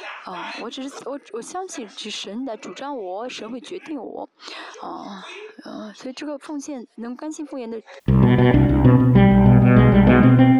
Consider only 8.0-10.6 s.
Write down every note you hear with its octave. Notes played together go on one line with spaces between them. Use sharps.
C2
B2
B2
C2 D4
C2
B2 C4
B2
B1 G3
B1
B2
B2
B1 G#3
B1 G3
B2 G#3
B2 C4
C4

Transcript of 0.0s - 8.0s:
啊，我只是我我相信是神来主张我，神会决定我啊啊，所以这个奉献能甘心奉献的